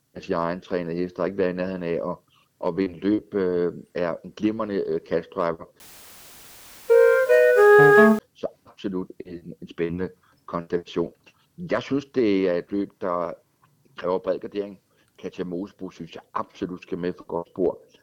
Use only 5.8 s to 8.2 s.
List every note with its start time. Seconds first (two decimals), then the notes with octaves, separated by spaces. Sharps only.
6.90 A#4 C5
7.29 B4 D#5
7.56 G#4
7.78 D3
7.97 A3